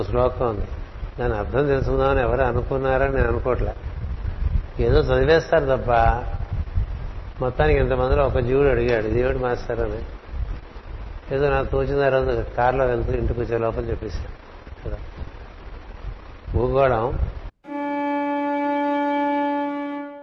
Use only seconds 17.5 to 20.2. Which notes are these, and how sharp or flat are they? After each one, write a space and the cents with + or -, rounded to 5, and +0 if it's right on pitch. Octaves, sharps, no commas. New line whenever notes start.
D4 -40